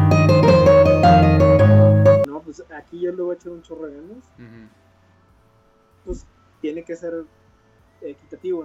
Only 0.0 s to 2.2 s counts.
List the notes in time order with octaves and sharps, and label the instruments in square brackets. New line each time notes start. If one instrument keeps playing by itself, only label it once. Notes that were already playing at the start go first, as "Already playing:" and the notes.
Already playing: [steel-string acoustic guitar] G2 D#3
D#5
C5
A#4
F2 D#3 C5
C#5
D#5
F2 D#3 F5
D#5
C#5
G#2 D#3 C#5
C#5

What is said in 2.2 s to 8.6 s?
no, pues aquí yo le voy a echar un chorro de ganas. Pues tiene que ser equitativo,